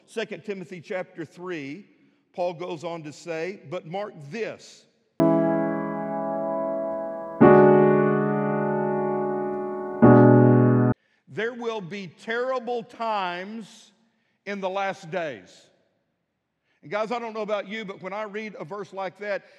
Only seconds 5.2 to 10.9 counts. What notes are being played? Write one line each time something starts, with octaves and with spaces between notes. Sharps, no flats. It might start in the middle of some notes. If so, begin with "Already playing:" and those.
Already playing: E3 G#3 C#4 E4
D3 G#3 D4 F#4
B2 G#3 D4 F#4